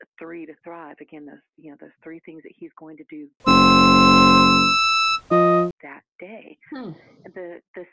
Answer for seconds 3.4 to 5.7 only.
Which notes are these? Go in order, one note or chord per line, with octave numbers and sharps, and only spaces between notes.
F#1 C5 E6
F3 D#5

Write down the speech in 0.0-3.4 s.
three to thrive again those you know those three things that he's going to do